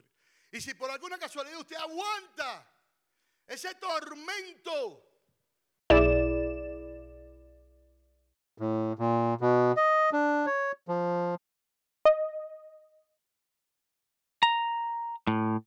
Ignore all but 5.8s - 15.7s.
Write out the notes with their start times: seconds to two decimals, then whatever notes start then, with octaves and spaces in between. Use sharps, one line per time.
5.90 B1 E4 G#4 D5 E7
8.58 A2
8.99 A#2
9.41 B2
9.77 D#5
10.13 D4
10.46 C#5
10.88 F3
12.05 D#5
14.43 A#5
15.27 A2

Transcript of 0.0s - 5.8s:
Y si por alguna casualidad usted aguanta ese tormento,